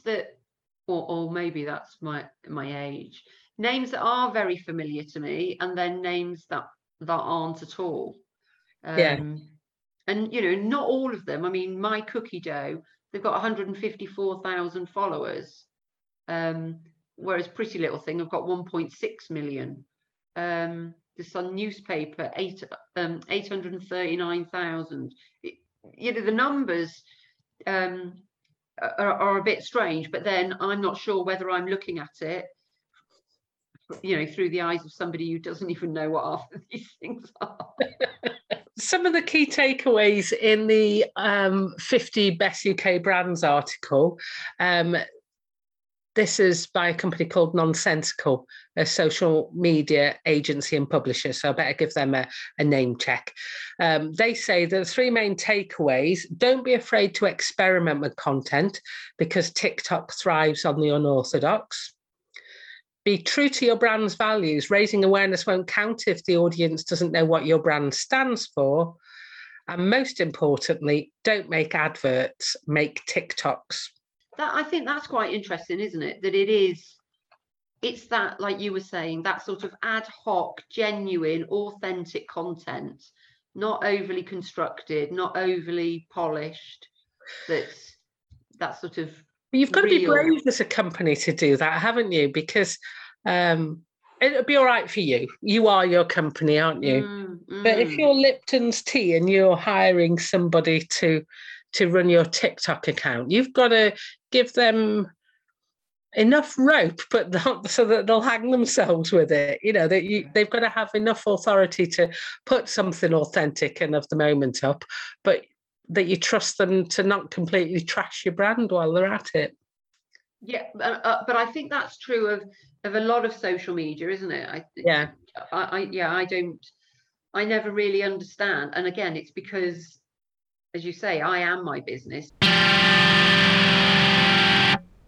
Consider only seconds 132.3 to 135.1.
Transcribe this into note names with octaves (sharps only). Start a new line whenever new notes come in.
F3 G3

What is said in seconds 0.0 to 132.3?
that or, or maybe that's my my age names that are very familiar to me and then names that that aren't at all um, yeah and you know not all of them i mean my cookie dough they've got 154,000 followers um, whereas pretty little thing I've got 1.6 million. Um, the sun newspaper eight um, 839,000 you know the numbers um, are, are a bit strange, but then I'm not sure whether I'm looking at it you know through the eyes of somebody who doesn't even know what half of these things are. Some of the key takeaways in the um, 50 best uk brands article um, this is by a company called Nonsensical, a social media agency and publisher. So I better give them a, a name check. Um, they say the three main takeaways don't be afraid to experiment with content because TikTok thrives on the unorthodox. Be true to your brand's values. Raising awareness won't count if the audience doesn't know what your brand stands for. And most importantly, don't make adverts, make TikToks that I think that's quite interesting, isn't it? That it is, it's that, like you were saying, that sort of ad hoc, genuine, authentic content, not overly constructed, not overly polished. That's that sort of. You've got real. to be brave as a company to do that, haven't you? Because um, it'll be all right for you. You are your company, aren't you? Mm, mm. But if mm. you're Lipton's tea and you're hiring somebody to to run your TikTok account. You've got to give them enough rope, but not so that they'll hang themselves with it. You know that you, they've got to have enough authority to put something authentic and of the moment up, but that you trust them to not completely trash your brand while they're at it. Yeah, uh, but I think that's true of of a lot of social media, isn't it? I, yeah, I, I yeah, I don't, I never really understand. And again, it's because as you say, I am my business,